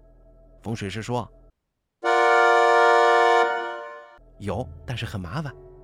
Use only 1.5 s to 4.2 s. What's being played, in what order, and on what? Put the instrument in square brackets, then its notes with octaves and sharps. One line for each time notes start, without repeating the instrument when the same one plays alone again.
[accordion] F4 A#4 D5 F#5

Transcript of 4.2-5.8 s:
：“有，但是很麻烦。